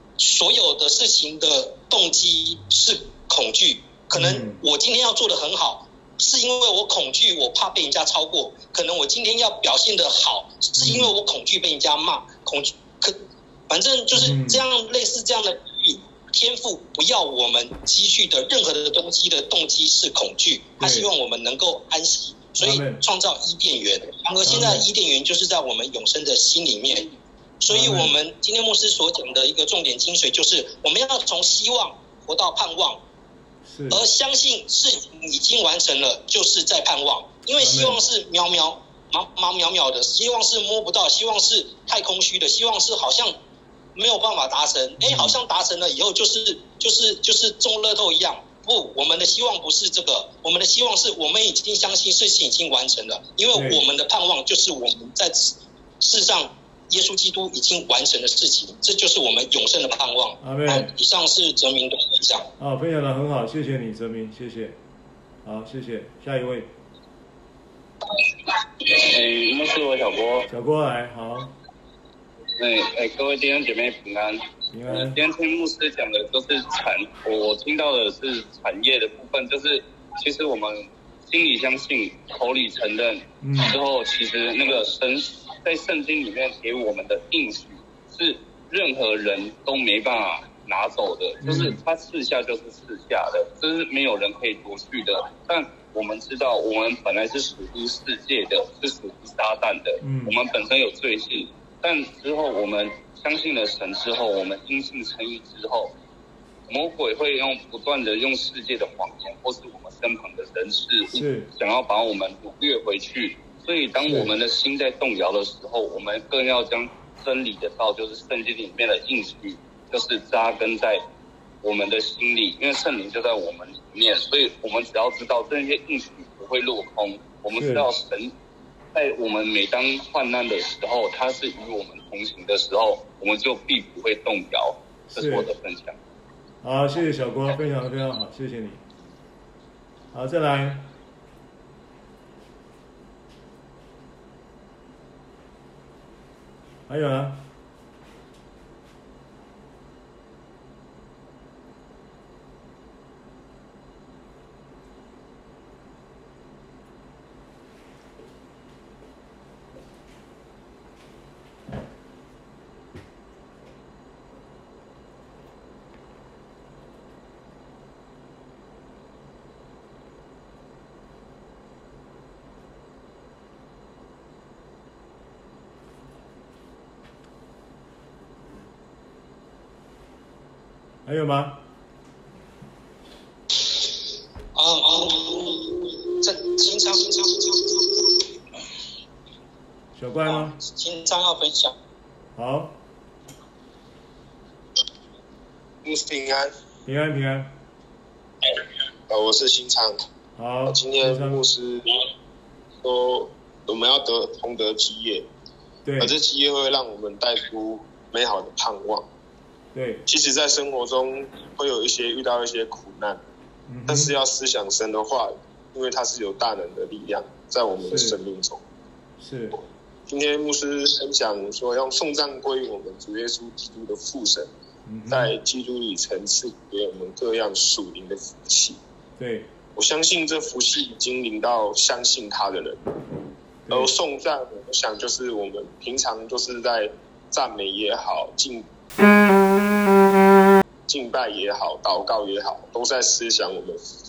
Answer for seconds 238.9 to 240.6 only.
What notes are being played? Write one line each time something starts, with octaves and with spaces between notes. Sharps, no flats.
G#3
G3
G#3
G3
G3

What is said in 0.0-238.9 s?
所有的事情的动机是恐惧，可能我今天要做的很好，是因为我恐惧，我怕被人家超过；可能我今天要表现得好，是因为我恐惧被人家骂，恐惧可反正就是这样，类似这样的天赋，不要我们积蓄的任何的东西的动机是恐惧，他希望我们能够安息，所以创造伊甸园，然后现在伊甸园就是在我们永生的心里面。所以，我们今天牧师所讲的一个重点精髓，就是我们要从希望活到盼望，而相信事情已经完成了，就是在盼望。因为希望是渺渺、茫茫渺渺的，希望是摸不到，希望是太空虚的，希望是好像没有办法达成。哎，好像达成了以后，就是就是就是中乐透一样。不，我们的希望不是这个，我们的希望是我们已经相信事情已经完成了，因为我们的盼望就是我们在世上。耶稣基督已经完成的事情，这就是我们永生的盼望。阿们。以上是哲明的分享。啊，分享的很好，谢谢你，哲明，谢谢。好，谢谢。下一位。哎，牧师，我小郭。小郭来，好。哎哎，各位弟兄姐妹平安。平安。今天听牧师讲的都是产，我听到的是产业的部分，就是其实我们心里相信，口里承认，嗯，之后其实那个神。在圣经里面给我们的应许是任何人都没办法拿走的，就是他赐下就是赐下的，这是没有人可以夺去的。但我们知道，我们本来是属于世界的，是属于撒旦的。我们本身有罪性，但之后我们相信了神之后，我们因信称义之后，魔鬼会用不断的用世界的谎言，或是我们身旁的人事物，想要把我们掳掠回去。所以，当我们的心在动摇的时候，我们更要将真理的道，就是圣经里面的应许，就是扎根在我们的心里，因为圣灵就在我们里面。所以，我们只要知道这些应许不会落空，我们知道神在我们每当患难的时候，他是与我们同行的时候，我们就必不会动摇。这是我的分享。好，谢谢小郭，非常非常好，谢谢你。好，再来，还有呢。还有吗？啊啊！这经常经常小怪吗？经常要分享。好。牧师平安。平安平安。呃，我是新昌。好。今天牧师说我们要得同得基业，对，而这基业会让我们带出美好的盼望。对，其实，在生活中会有一些遇到一些苦难，嗯、但是要思想神的话，因为它是有大能的力量在我们的生命中。是。是今天牧师分享说，要送葬归于我们主耶稣基督的父神，嗯、在基督里层次给我们各样属灵的福气。对，我相信这福气已经临到相信他的人。而送赞，我想就是我们平常就是在赞美也好，敬。